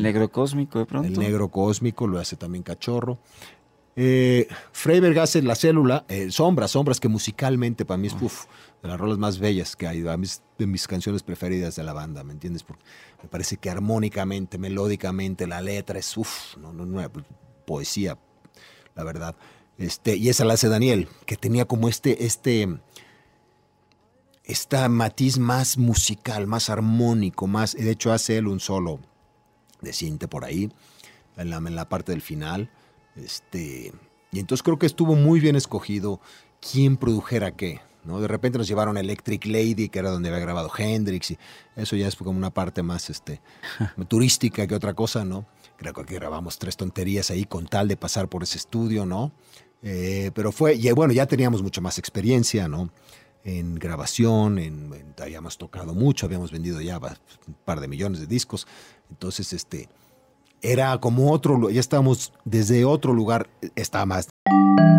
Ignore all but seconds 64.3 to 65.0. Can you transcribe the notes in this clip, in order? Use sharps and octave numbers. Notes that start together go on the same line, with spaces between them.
G3 D4
E3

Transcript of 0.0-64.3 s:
negro cósmico de pronto. El negro cósmico lo hace también Cachorro. Eh, Freiberg hace La Célula, eh, Sombras, Sombras, que musicalmente para mí es uf, de las rolas más bellas que hay, mí es de mis canciones preferidas de la banda, ¿me entiendes? Porque me parece que armónicamente, melódicamente, la letra es uf, no, no, no, poesía, la verdad. Este, y esa la hace Daniel, que tenía como este, este, esta matiz más musical, más armónico, más, de hecho hace él un solo de cinte por ahí, en la, en la parte del final. Este, y entonces creo que estuvo muy bien escogido quién produjera qué. ¿no? De repente nos llevaron a Electric Lady, que era donde había grabado Hendrix, y eso ya es como una parte más este, turística que otra cosa, ¿no? Creo que grabamos tres tonterías ahí con tal de pasar por ese estudio, ¿no? Eh, pero fue, y bueno, ya teníamos mucha más experiencia, ¿no? En grabación, en, en- habíamos tocado mucho, habíamos vendido ya un par de millones de discos. Entonces, este, era como otro, ya estábamos desde otro lugar, está más,